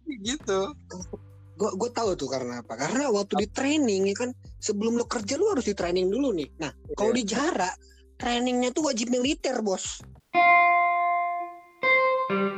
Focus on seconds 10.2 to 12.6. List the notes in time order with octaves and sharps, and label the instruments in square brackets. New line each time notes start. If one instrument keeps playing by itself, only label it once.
[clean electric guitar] F4
C5
G3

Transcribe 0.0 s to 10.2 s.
gitu. Gue gue tahu tuh karena apa. Karena waktu di training ya kan sebelum lo kerja lo harus di training dulu nih. Nah kalau di Jara trainingnya tuh wajib militer bos.